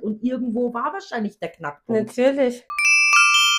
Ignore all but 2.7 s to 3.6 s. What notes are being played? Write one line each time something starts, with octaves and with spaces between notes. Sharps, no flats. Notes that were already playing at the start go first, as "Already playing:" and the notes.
Already playing: D6
D7
E7
D6 F6 E7
G7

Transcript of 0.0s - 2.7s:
Und irgendwo war wahrscheinlich der Knackpunkt Natürlich.